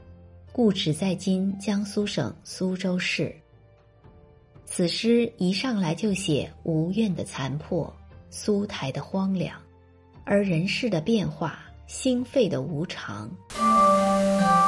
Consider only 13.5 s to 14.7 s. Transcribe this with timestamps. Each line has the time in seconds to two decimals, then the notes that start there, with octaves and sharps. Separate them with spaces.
13.55 A3 D4 G4 D5
13.76 G3
13.97 D4 G4 D5
14.39 F3 G4 D5 G5